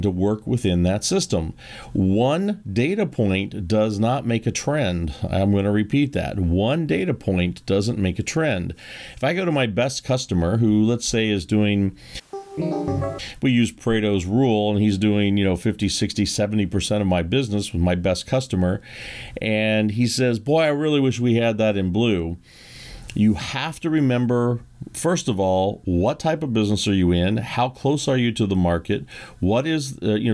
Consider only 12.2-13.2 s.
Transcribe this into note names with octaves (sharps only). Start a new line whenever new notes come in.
G4
D#3 F3 D#4
D4 F4 G4 G#4
G1 C#3 G4 C#5
C#5 E5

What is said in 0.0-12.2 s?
to work within that system. One data point does not make a trend. I'm going to repeat that. One data point doesn't make a trend. If I go to my best customer who let's say is doing